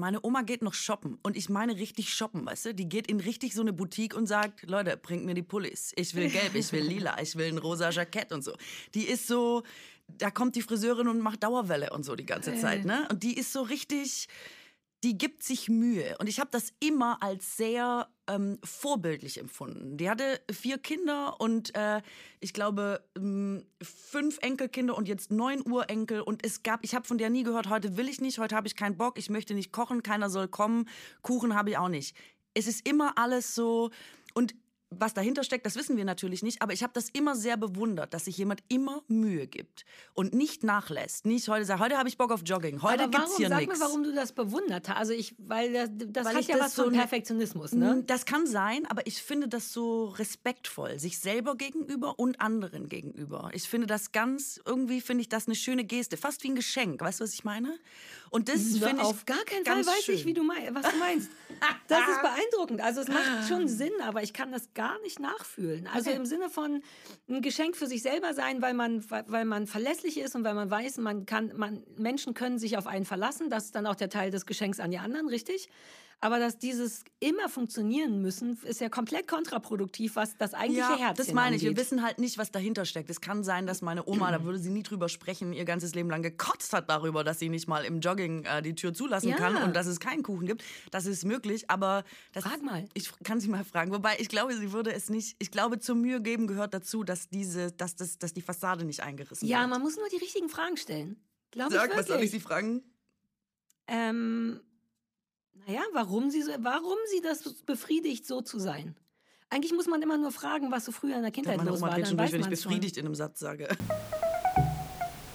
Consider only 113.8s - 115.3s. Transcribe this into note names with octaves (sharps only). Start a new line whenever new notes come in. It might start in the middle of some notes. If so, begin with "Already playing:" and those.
Already playing: A2 F3 G#3 C4
D#5
D#5
E5
F5
F#5
C#2 C3 D#3 F#5
F5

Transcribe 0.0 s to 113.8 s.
Meine Oma geht noch shoppen. Und ich meine richtig shoppen, weißt du? Die geht in richtig so eine Boutique und sagt, Leute, bringt mir die Pullis. Ich will gelb, ich will lila, ich will ein rosa Jackett und so. Die ist so, da kommt die Friseurin und macht Dauerwelle und so die ganze Zeit, ne? Und die ist so richtig, die gibt sich Mühe. Und ich habe das immer als sehr ähm, vorbildlich empfunden. Die hatte vier Kinder und äh, ich glaube ähm, fünf Enkelkinder und jetzt neun Urenkel. Und es gab, ich habe von der nie gehört, heute will ich nicht, heute habe ich keinen Bock, ich möchte nicht kochen, keiner soll kommen, Kuchen habe ich auch nicht. Es ist immer alles so und was dahinter steckt, das wissen wir natürlich nicht, aber ich habe das immer sehr bewundert, dass sich jemand immer Mühe gibt und nicht nachlässt. Nicht heute sagt, heute habe ich Bock auf Jogging, heute Aber gibt's warum, hier sag nichts. mir, warum du das bewundert hast. Also ich, weil das, das Weil hat ja das was so von ne- Perfektionismus, ne? Das kann sein, aber ich finde das so respektvoll, sich selber gegenüber und anderen gegenüber. Ich finde das ganz, irgendwie finde ich das eine schöne Geste, fast wie ein Geschenk. Weißt du, was ich meine? Und das finde ich auf gar keinen Fall weiß schön. ich, wie du mein, was du meinst. Das ist beeindruckend. Also es macht schon Sinn, aber ich kann das gar nicht nachfühlen. Also Okay. im Sinne von ein Geschenk für sich selber sein, weil man, weil man verlässlich ist und weil man weiß, man kann, man, Menschen können sich auf einen verlassen. Das ist dann auch der Teil des Geschenks an die anderen, richtig? Aber dass dieses immer funktionieren müssen, ist ja komplett kontraproduktiv, was das eigentliche Ja, Herz das meine ich. Wir angeht. wissen halt nicht, was dahinter steckt. Es kann sein, dass meine Oma, da würde sie nie drüber sprechen, ihr ganzes Leben lang gekotzt hat darüber, dass sie nicht mal im Jogging äh, die Tür zulassen Ja. kann und dass es keinen Kuchen gibt. Das ist möglich, aber das, Frag mal. Ich kann sie mal fragen. Wobei ich glaube, sie würde es nicht. Ich glaube, zum Mühe geben gehört dazu, dass diese, dass das, dass die Fassade nicht eingerissen Ja, wird. man muss nur die richtigen Fragen stellen. Glaube Sag, was soll ich sie fragen? Ähm, naja, warum sie, so, warum sie das befriedigt, so zu sein? Eigentlich muss man immer nur fragen, was so früher in der Kindheit Meine los Oma war. Dann schon durch, wenn ich man's schon. befriedigt in einem Satz sage.